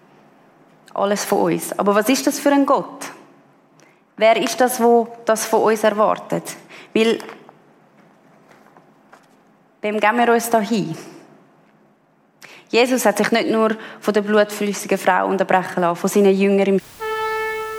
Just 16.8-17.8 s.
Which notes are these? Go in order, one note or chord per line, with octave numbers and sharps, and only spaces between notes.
A4